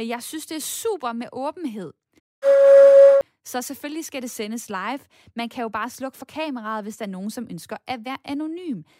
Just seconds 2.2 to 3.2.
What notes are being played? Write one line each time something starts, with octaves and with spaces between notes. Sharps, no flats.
C#5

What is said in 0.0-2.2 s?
Jeg synes, det er super med åbenhed.